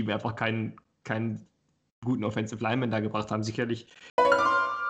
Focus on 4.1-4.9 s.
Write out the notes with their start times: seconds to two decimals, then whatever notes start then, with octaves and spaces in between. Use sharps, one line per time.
4.18 B4
4.25 C#5
4.32 F6
4.38 D6
4.45 C6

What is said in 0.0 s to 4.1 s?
ihm einfach keinen, keinen guten Offensive Lineman da gebracht haben. Sicherlich,